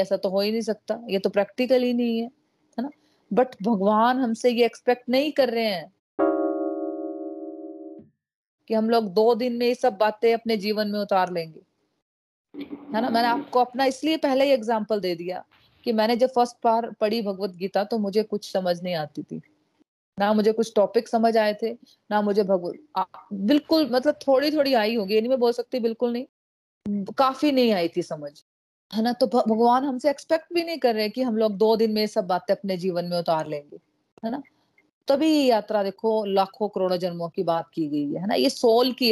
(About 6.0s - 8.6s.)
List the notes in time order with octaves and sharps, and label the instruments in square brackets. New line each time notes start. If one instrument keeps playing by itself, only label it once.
[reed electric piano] D#4 E4 G4 C#5 D#5 F5